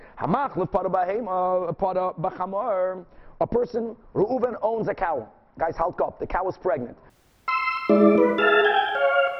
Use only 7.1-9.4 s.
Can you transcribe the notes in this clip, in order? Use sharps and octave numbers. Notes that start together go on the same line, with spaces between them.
C6 E6
G#3 E4 D5
B4
G#4 E5 F5 A5
G5 G#5
C#5 F5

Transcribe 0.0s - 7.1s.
Hamach para. A person, Reuven owns a cow. Guys, halt up. The cow is pregnant.